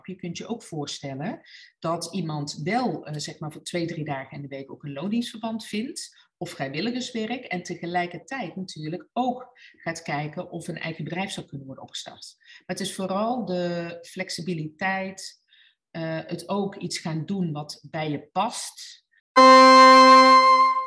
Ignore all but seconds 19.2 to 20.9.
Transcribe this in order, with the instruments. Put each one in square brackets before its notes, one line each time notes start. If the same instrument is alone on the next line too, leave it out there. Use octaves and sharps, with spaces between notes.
[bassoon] C4 [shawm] C6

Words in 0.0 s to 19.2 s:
Je kunt je ook voorstellen dat iemand wel, zeg maar voor twee, drie dagen in de week ook een loondienstverband vindt, of vrijwilligerswerk en tegelijkertijd natuurlijk ook gaat kijken of een eigen bedrijf zou kunnen worden opgestart. Maar het is vooral de flexibiliteit uh, het ook iets gaan doen wat bij je past.